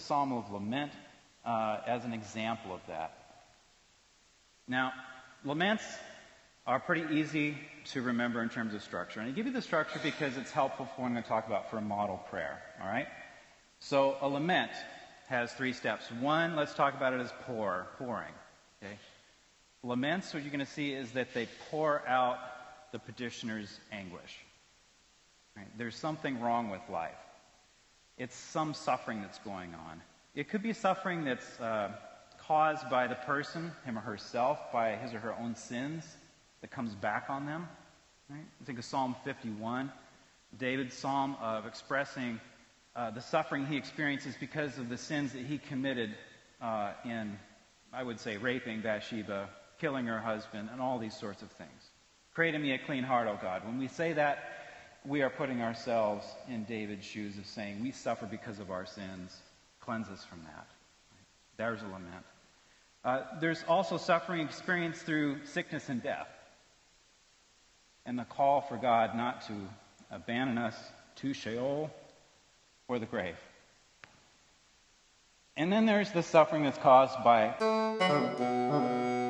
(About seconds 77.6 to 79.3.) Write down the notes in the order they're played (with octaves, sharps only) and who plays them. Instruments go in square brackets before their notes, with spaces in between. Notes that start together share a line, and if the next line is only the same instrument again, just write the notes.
[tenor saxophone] A3
F#3
D3
B2
B2
D3
B2